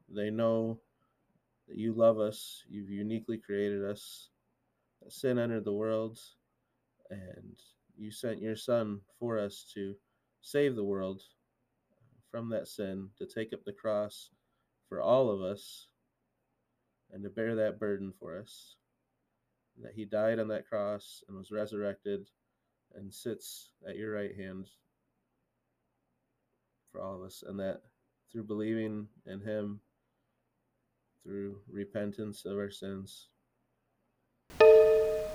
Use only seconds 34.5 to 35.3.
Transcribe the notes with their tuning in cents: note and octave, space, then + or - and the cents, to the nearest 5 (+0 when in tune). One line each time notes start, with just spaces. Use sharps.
A4 +0 D#5 +0